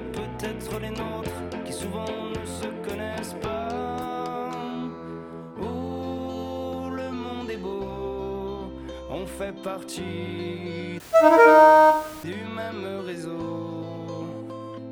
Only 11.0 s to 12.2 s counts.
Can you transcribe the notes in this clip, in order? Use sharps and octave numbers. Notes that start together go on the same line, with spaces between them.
E5
D#4
E4
A#4
D#4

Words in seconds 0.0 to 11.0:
peut-être les nôtres, qui souvent partie